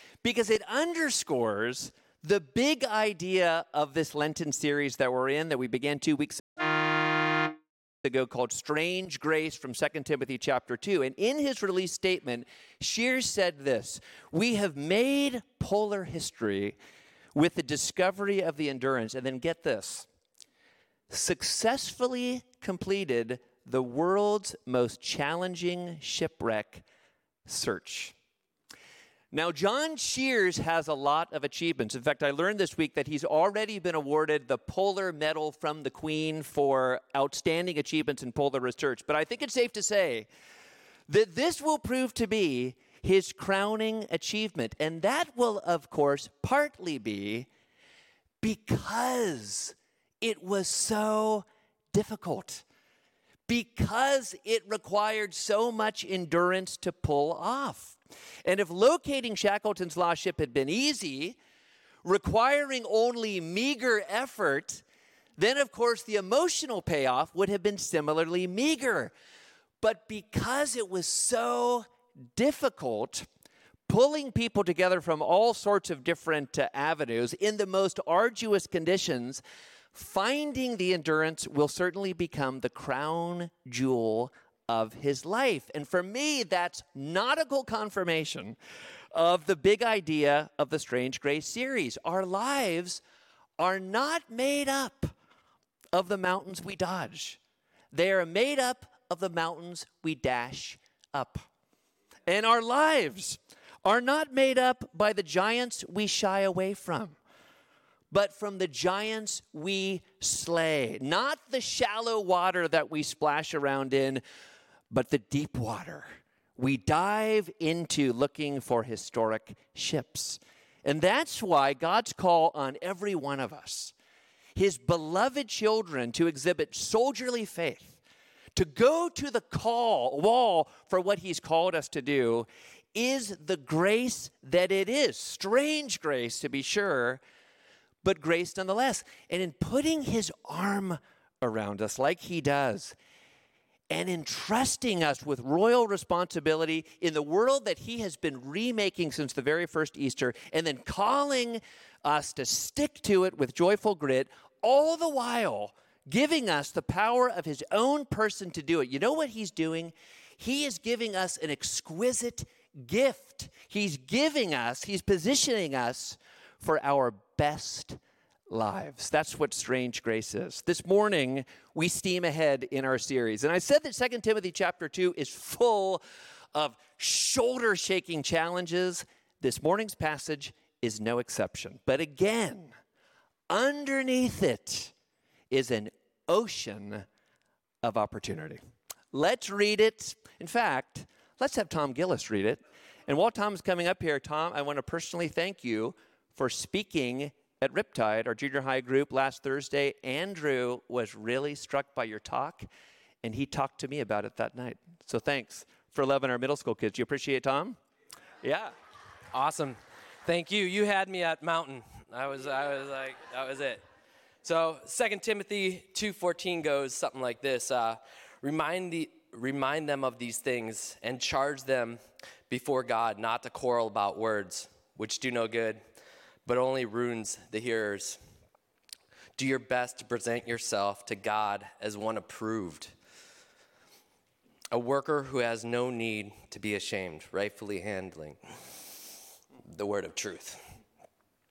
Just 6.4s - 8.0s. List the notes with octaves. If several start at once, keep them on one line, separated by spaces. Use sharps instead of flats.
D#3 F4